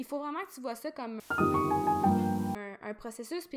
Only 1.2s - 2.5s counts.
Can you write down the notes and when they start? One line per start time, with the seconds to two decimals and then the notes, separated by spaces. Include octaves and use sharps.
1.30 F6
1.38 G1 F2 D#3 G3 D#6
1.54 C#6
1.70 G#5
1.87 G#5
2.03 G2 F3 A#3 G5